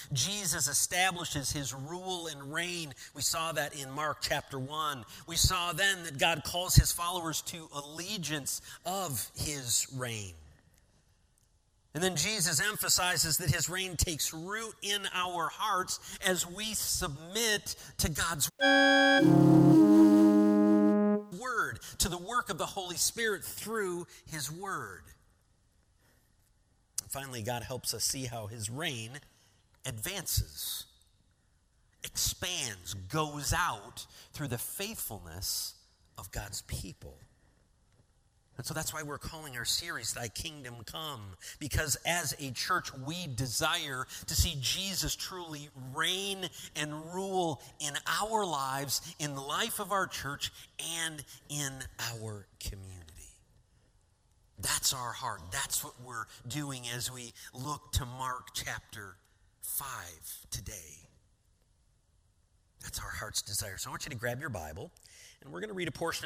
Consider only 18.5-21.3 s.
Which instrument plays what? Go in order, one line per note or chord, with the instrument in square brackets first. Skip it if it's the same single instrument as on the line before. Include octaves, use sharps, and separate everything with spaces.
[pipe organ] C#4 G5 G#6
[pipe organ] C#3 F3 [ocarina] D#4
[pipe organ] G#3